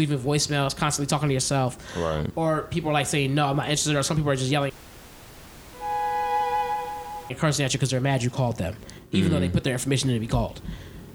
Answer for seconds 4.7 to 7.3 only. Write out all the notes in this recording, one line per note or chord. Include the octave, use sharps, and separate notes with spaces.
B4 G#5